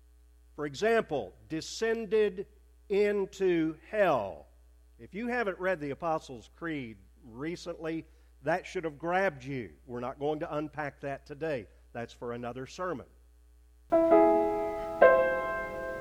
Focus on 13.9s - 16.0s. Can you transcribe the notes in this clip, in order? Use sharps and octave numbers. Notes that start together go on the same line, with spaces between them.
E4
E4 G#4
C5 E5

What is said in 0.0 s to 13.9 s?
For example, descended into hell. If you haven't read the Apostles' Creed recently, that should have grabbed you. We're not going to unpack that today. That's for another sermon.